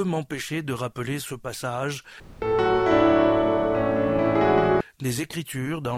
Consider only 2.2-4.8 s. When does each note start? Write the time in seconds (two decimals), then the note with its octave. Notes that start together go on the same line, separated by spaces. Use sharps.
2.42 A2 A4
2.58 F#3 F#4
2.74 A3
2.86 E4
2.91 A2 D4
3.08 F#3
3.24 A3
3.41 A3
3.58 A3
3.74 A2 C#4
3.91 A2
3.96 D4
4.07 E3
4.19 E4
4.24 A2
4.35 G#4
4.41 G#3 F#4
4.57 E3 F#4